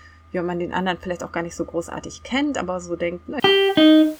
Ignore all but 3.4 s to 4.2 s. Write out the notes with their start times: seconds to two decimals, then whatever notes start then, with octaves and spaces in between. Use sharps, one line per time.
3.44 G4
3.77 D#4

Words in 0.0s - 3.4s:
ja, man den anderen vielleicht auch gar nicht so großartig kennt, aber so denkt, na